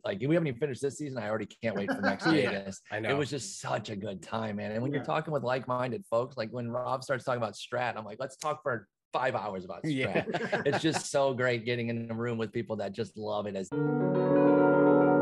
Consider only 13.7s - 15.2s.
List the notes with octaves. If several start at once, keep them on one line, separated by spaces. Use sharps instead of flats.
D3 A#4
B3
F#3
F#3 B4
C#5
D3
B4
D3 A#4
F#3 A#4
D3 G#4
B3 A4
B3 A#4